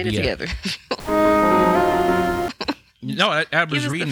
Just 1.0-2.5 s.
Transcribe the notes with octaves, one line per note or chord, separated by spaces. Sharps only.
G#3 D#4
G#3
F3
F#3
F3
F#3 F4
F#3
F#3
F#3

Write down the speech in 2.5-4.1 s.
No, I, I was us the reading it.